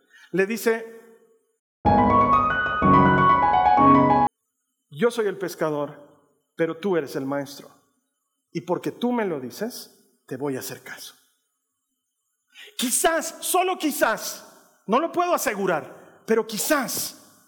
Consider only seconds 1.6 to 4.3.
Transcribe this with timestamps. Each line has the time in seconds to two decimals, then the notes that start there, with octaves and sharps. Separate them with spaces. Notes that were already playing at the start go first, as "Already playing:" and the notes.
1.85 G#1 G#2 D#3 B3 D#4 G#5
1.98 B5
2.10 C#6
2.21 C#6
2.33 D#6
2.50 F#6
2.66 D#6
2.81 F#1 F#2 D#3 F#3 C#6
2.94 B5
3.05 F#6
3.18 C#6
3.29 B5
3.42 G#5
3.53 F#5
3.66 G#5
3.77 F#2 C#3 B3 D#4 C#6
3.95 B5
4.10 G#5